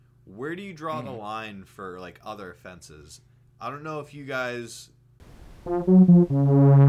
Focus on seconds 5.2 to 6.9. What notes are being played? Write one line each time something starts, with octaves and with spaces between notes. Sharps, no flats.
F3
F#3
F3
C#3